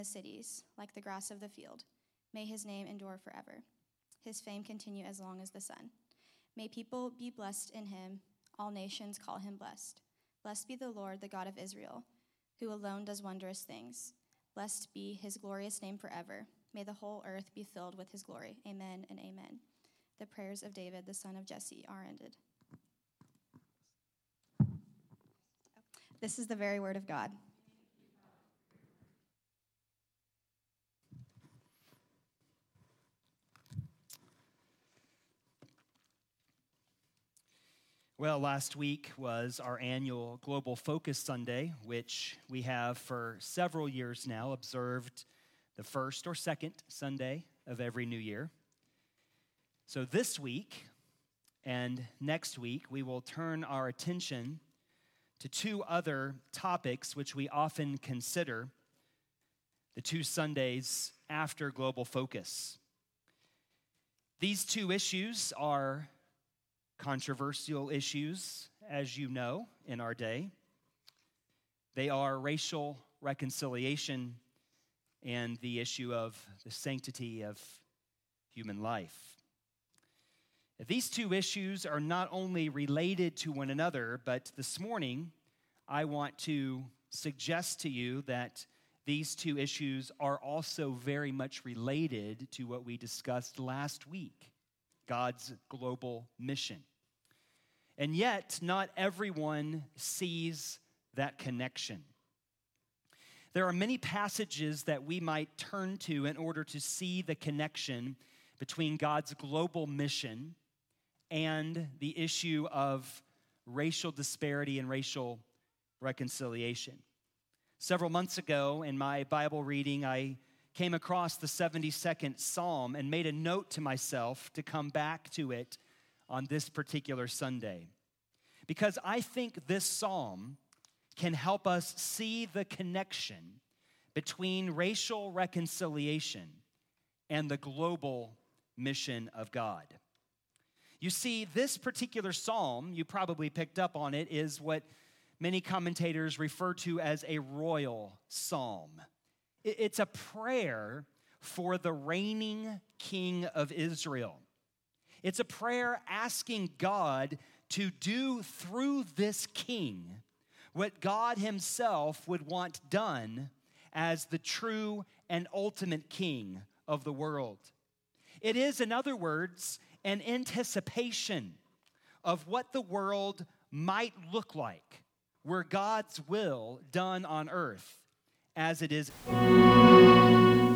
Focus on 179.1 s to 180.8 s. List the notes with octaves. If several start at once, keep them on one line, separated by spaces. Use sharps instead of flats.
A#1 A#2 F#3 B3 F#4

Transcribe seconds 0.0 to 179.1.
the cities, like the grass of the field. May his name endure forever. His fame continue as long as the sun. May people be blessed in him. All nations call him blessed. Blessed be the Lord, the God of Israel, who alone does wondrous things. Blessed be his glorious name forever. May the whole earth be filled with his glory. Amen and amen. The prayers of David, the son of Jesse, are ended. This is the very word of God. Well, last week was our annual Global Focus Sunday, which we have for several years now observed the first or second Sunday of every new year. So this week and next week, we will turn our attention to two other topics which we often consider the two Sundays after Global Focus. These two issues are controversial issues, as you know, in our day. They are racial reconciliation and the issue of the sanctity of human life. These two issues are not only related to one another, but this morning I want to suggest to you that these two issues are also very much related to what we discussed last week God's global mission. And yet, not everyone sees that connection. There are many passages that we might turn to in order to see the connection between God's global mission and the issue of racial disparity and racial reconciliation. Several months ago in my Bible reading, I came across the 72nd Psalm and made a note to myself to come back to it on this particular Sunday. Because I think this psalm can help us see the connection between racial reconciliation and the global mission of God. You see, this particular psalm, you probably picked up on it, is what many commentators refer to as a royal psalm. It's a prayer for the reigning king of Israel. It's a prayer asking God to do through this king what God himself would want done as the true and ultimate king of the world. It is, in other words, an anticipation of what the world might look like were God's will done on earth as it is